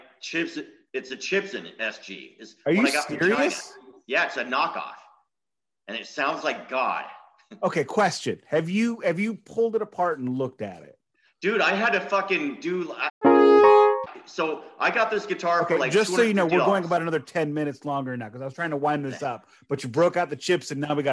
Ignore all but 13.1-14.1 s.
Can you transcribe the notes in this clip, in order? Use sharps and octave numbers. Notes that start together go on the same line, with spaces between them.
C#4 F4 G#4 A#4
C5 A#5 C#6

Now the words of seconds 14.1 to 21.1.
So I got this guitar okay, for like. Just so you know, we're going about another ten minutes longer now because I was trying to wind this up, but you broke out the chips and now we got